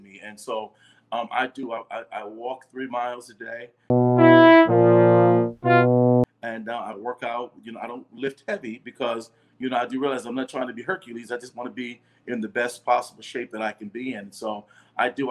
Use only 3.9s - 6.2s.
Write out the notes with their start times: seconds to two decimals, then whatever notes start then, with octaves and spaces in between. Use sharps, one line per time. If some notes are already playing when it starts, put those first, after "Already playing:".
Already playing: B2
4.19 E4
4.67 A#2 F3
5.65 B2 F4